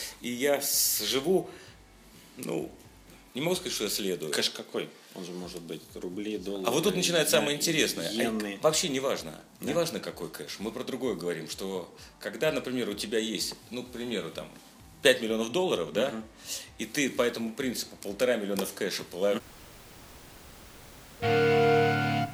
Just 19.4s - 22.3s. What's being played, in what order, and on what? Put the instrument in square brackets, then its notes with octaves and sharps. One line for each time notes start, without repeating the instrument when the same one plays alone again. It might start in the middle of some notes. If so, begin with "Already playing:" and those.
[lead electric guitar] A2 D3 [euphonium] A#4 [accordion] F5 F#5